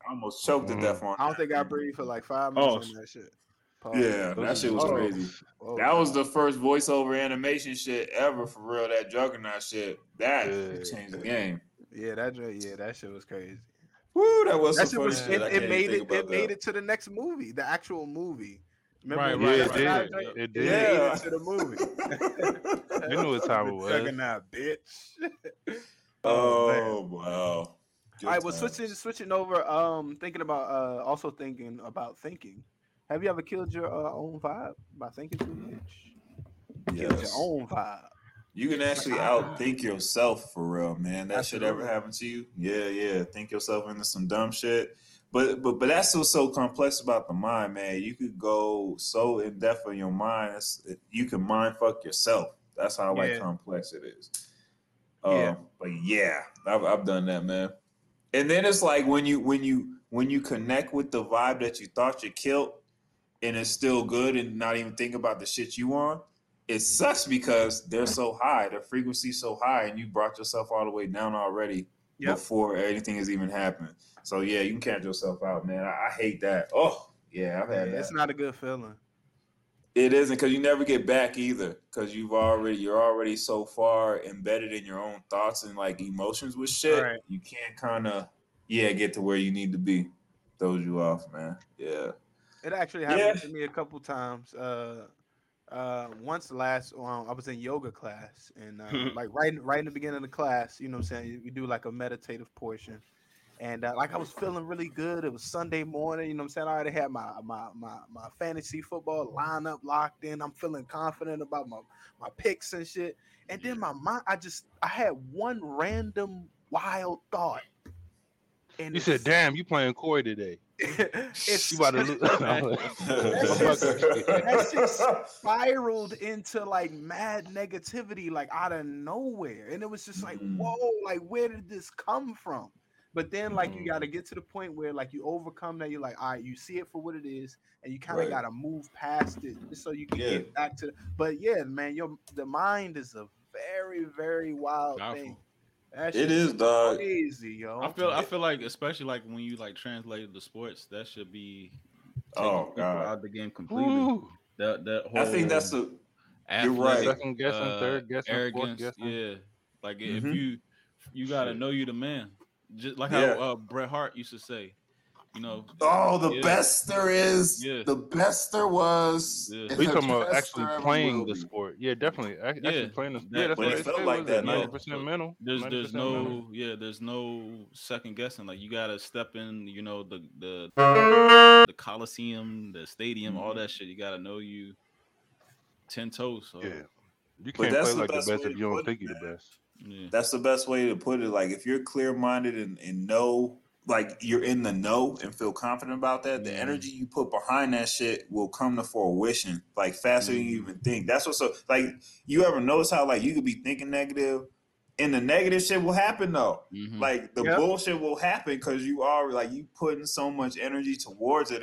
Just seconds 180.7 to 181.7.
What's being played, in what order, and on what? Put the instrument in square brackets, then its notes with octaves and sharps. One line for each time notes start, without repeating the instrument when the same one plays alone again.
[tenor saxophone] C#3
A3
A#3
A#3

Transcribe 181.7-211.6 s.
the coliseum the stadium all Mhm. that shit you gotta know you ten toes so Yeah. You can't that's play the like the best best if you don't think you're the best. yeah That's the best way to put it. Like if you're clear minded and, and know like you're in the know and feel confident about that, the Mhm. energy you put behind that shit will come to fruition like faster than you even think. That's what's so like you ever notice how like you could be thinking negative and the negative shit will happen though. Mhm. Like the Yep. bullshit will happen because you are like you putting so much energy towards it.